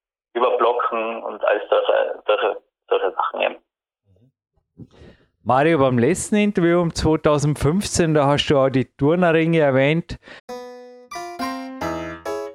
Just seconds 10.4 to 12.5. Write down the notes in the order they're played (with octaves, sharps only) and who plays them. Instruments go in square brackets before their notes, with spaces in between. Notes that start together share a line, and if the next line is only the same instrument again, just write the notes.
[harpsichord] B3
F4 B5 D6
[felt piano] C4 C6 [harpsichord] F5 G5 A#5
[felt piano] E2 [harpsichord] D#4 E5
[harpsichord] E4 G#4 [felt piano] C#5